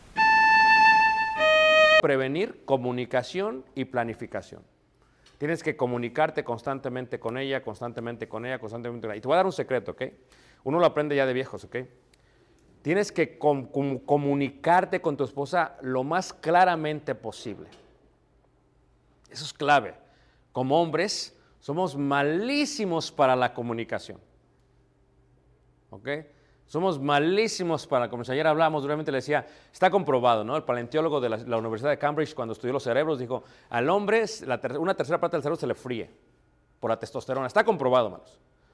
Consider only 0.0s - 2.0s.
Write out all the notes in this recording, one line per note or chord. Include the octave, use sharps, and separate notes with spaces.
A5
D#5